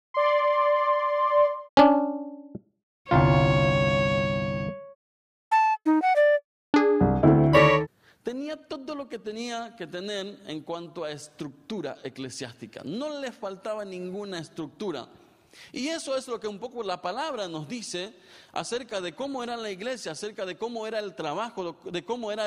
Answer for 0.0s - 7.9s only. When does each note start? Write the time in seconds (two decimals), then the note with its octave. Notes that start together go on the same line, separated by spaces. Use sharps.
0.14 D5 C6
1.77 C#4 D4
3.11 G1 C2 F4 C#5
5.52 A5
5.86 D#4
6.02 F#5
6.16 D5
6.74 D4 G#4
7.01 C2
7.23 D2 A3 C4 E4
7.53 D#3 A4 C#5 D5 B5 A#6 B6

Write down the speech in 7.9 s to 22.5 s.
Tenía todo lo que tenía que tener en cuanto a estructura eclesiástica. No le faltaba ninguna estructura. Y eso es lo que un poco la palabra nos dice acerca de cómo era la iglesia, acerca de cómo era el trabajo, de cómo era